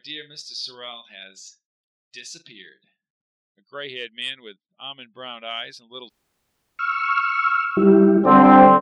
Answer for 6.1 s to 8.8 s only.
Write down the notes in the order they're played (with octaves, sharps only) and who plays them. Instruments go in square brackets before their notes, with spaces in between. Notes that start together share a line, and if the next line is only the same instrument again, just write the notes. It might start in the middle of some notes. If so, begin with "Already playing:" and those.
[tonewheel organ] C#6 E6 F6
G3 E4 G4
[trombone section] D3 C4 [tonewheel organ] G3 D5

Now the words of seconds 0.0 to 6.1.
dear Mr. Sorrell has disappeared. A gray haired man with almond brown eyes and little